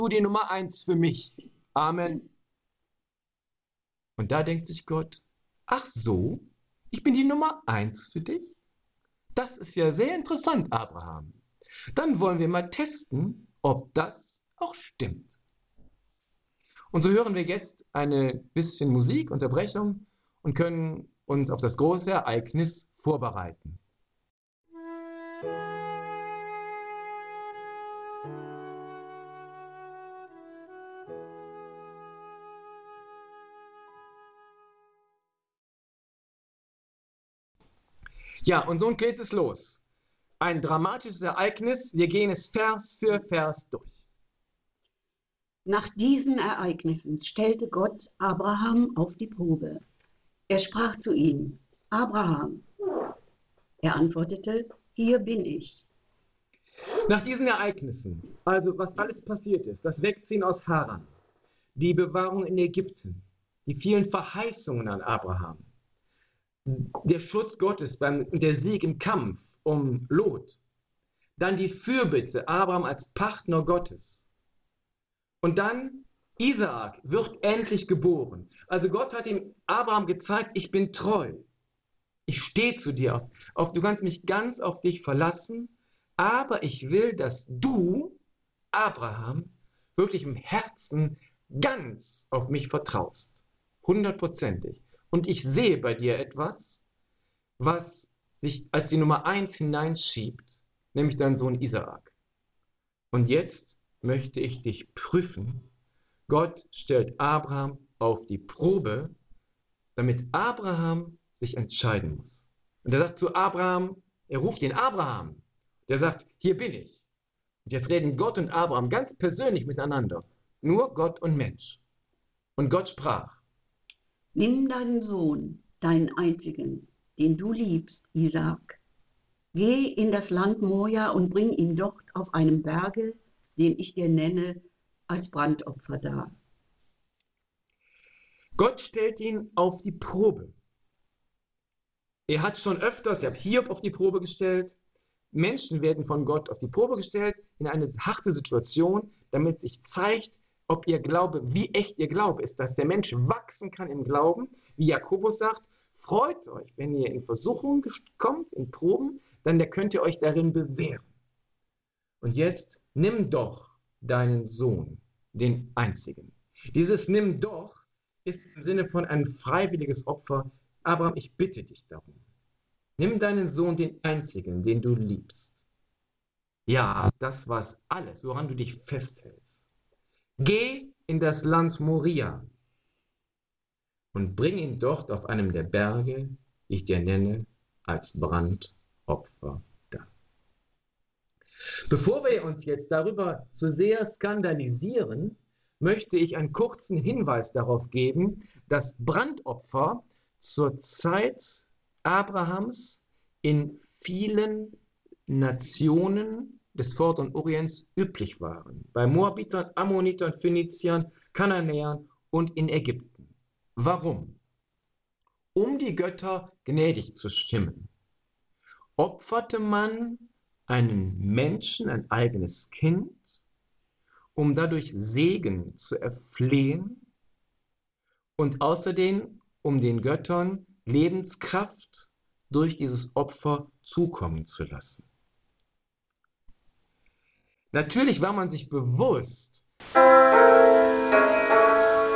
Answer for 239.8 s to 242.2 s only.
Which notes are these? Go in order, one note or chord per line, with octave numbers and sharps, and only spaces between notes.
C4 E4
A3 A#4
G#3 C#4
A3 C#4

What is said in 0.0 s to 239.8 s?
du die Nummer eins für mich. Amen. Und da denkt sich Gott, ach so, ich bin die Nummer eins für dich? Das ist ja sehr interessant, Abraham. Dann wollen wir mal testen, ob das auch stimmt. Und so hören wir jetzt eine bisschen Musikunterbrechung und können uns auf das große Ereignis vorbereiten. Ja, und nun geht es los. Ein dramatisches Ereignis. Wir gehen es Vers für Vers durch. Nach diesen Ereignissen stellte Gott Abraham auf die Probe. Er sprach zu ihm, Abraham. Er antwortete, hier bin ich. Nach diesen Ereignissen, also was alles passiert ist, das Wegziehen aus Haran, die Bewahrung in Ägypten, die vielen Verheißungen an Abraham, der Schutz Gottes beim der Sieg im Kampf um Lot, dann die Fürbitte Abraham als Partner Gottes und dann Isaak wird endlich geboren. Also Gott hat ihm Abraham gezeigt, ich bin treu. Ich stehe zu dir auf, auf. Du kannst mich ganz auf dich verlassen, aber ich will, dass du, Abraham, wirklich im Herzen ganz auf mich vertraust. Hundertprozentig. Und ich sehe bei dir etwas, was sich als die Nummer eins hineinschiebt, nämlich dein Sohn Isaak. Und jetzt möchte ich dich prüfen, Gott stellt Abraham auf die Probe, damit Abraham sich entscheiden muss. Und er sagt zu Abraham, er ruft ihn Abraham. Der sagt, hier bin ich. Und jetzt reden Gott und Abraham ganz persönlich miteinander. Nur Gott und Mensch. Und Gott sprach. Nimm deinen Sohn, deinen einzigen, den du liebst, Isaac. Geh in das Land Moria und bring ihn dort auf einem Berge, den ich dir nenne, als Brandopfer dar. Gott stellt ihn auf die Probe. Er hat schon öfters, er hat Hiob auf die Probe gestellt. Menschen werden von Gott auf die Probe gestellt in eine harte Situation, damit sich zeigt, ob ihr Glaube, wie echt ihr Glaube ist, dass der Mensch wachsen kann im Glauben, wie Jakobus sagt, freut euch, wenn ihr in Versuchungen kommt, in Proben, dann könnt ihr euch darin bewähren. Und jetzt nimm doch deinen Sohn, den einzigen. Dieses Nimm doch ist im Sinne von ein freiwilliges Opfer. Abraham, ich bitte dich darum. Nimm deinen Sohn, den einzigen, den du liebst. Ja, das war's alles, woran du dich festhältst. Geh in das Land Moria und bring ihn dort auf einem der Berge, die ich dir nenne, als Brandopfer Bevor wir uns jetzt darüber zu sehr skandalisieren, möchte ich einen kurzen Hinweis darauf geben, dass Brandopfer zur Zeit Abrahams in vielen Nationen des Vorderen Orients üblich waren. Bei Moabitern, Ammonitern, Phöniziern, Kananäern und in Ägypten. Warum? Um die Götter gnädig zu stimmen, opferte man einen Menschen, ein eigenes Kind, um dadurch Segen zu erflehen und außerdem um den Göttern Lebenskraft durch dieses Opfer zukommen zu lassen. Natürlich war man sich bewusst,